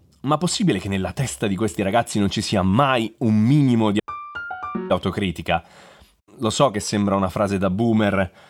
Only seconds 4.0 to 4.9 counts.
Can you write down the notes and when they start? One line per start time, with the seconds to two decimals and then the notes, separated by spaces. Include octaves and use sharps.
4.08 D6
4.35 F6
4.50 F#5
4.63 D6
4.75 F#3